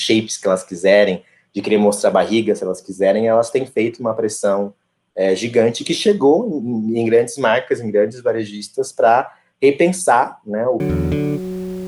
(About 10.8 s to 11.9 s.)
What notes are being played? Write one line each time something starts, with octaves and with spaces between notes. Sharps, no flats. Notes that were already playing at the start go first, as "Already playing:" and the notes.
Already playing: D3 F#3
E2
D3